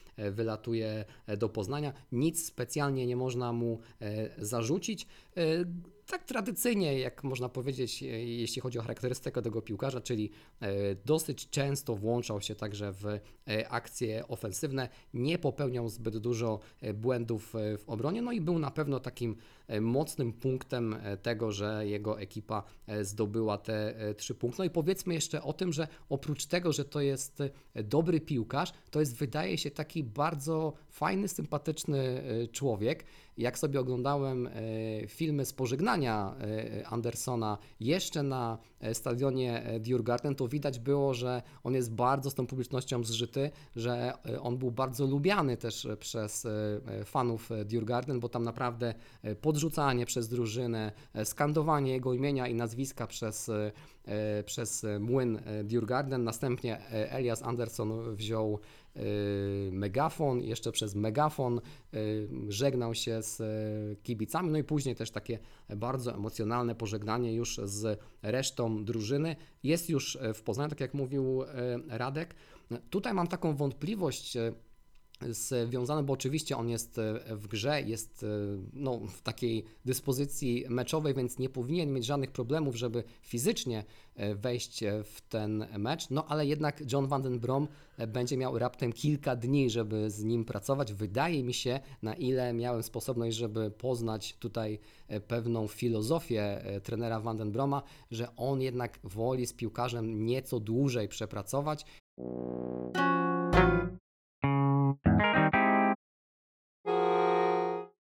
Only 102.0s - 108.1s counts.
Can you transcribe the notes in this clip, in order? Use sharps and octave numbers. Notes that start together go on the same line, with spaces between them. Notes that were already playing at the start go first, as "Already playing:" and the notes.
B1
F3 C#4 F#4
A1 D#3 F#3 F4 B4
C#3
E2 G#2
G#3 A#4
D#3 G3 C4 D#4
G#3 C4 D#4 E4 G4
F3 F#4 G#4 A#4